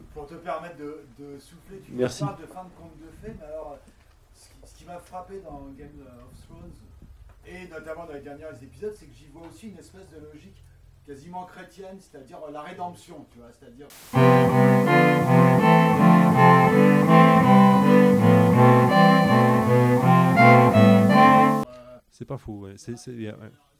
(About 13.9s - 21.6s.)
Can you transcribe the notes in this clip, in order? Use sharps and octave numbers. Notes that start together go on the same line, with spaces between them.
C3 F3 B3 G4
C3 G3 B3
D3 F3 B3 F4
C3 F3 B3
E3 A3 C4 A4
D3 F3 A3 C4
C3 F3 C4 A4
D3 G3 B3
E3 A3 C4
C3 G3 C4 B4
D3 G3 B3
A2 F3 B3
B2 A3 C4
E3 G3 C4 D5
B2 A3 C4
B2 B3
C3 F3 C4
B2 A3 C4 F5
A2 G3 B3 E5
D3 A3 C4 D5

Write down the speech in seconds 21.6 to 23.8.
euh, C'est pas faux, ouais, c'est- c'est- ouais.